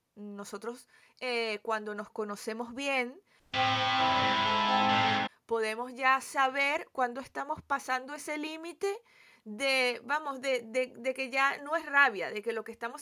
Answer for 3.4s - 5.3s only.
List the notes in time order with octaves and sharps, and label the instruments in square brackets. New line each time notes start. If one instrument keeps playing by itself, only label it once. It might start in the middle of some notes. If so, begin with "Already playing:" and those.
[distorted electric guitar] A2 [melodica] C4
[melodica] C4
[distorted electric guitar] F#2 [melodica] E4
[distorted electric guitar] G2
[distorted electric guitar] G#2 [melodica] E4
[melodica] A4
C4
[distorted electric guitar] A2 [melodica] D#4
[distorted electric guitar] G#2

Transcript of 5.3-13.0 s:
podemos ya saber cuando estamos pasando ese límite de, vamos, de, de, de, que ya no es rabia, de que lo que estamos